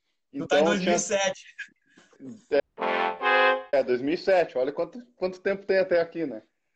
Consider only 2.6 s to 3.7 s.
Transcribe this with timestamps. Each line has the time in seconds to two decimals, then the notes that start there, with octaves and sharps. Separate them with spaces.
2.79 F2 G3 A3
3.21 C4 F#4 G#4 B4 C5